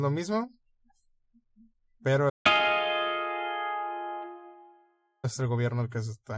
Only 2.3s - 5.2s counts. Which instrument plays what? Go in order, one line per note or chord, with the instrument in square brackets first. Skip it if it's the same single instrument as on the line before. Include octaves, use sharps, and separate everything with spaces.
[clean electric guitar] F4 G#4 A4 D#5 F5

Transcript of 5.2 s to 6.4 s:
es el gobierno el que se está